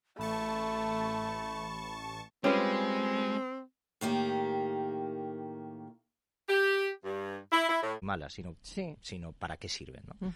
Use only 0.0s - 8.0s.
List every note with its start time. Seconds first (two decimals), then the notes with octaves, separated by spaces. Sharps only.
0.19 A1 A3 A5 B5 C#6
2.44 G3 G#3 C4 C#4 F4 B4
4.01 A2 D#3 A#3 G4
6.48 G4
7.05 G2
7.51 E4
7.69 E4
7.83 A2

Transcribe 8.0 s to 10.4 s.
malas, sino, Sí. sino para qué sirven. ¿no?